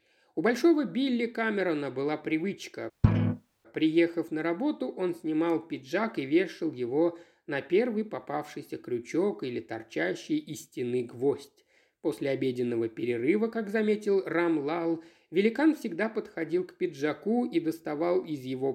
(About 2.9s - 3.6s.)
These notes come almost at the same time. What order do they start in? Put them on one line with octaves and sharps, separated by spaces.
G#2 E3 A#3 B3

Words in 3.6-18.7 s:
Приехав на работу, он снимал пиджак и вешал его на первый попавшийся крючок или торчащий из стены гвоздь. После обеденного перерыва, как заметил Рамлал, Великан всегда подходил к пиджаку и доставал из его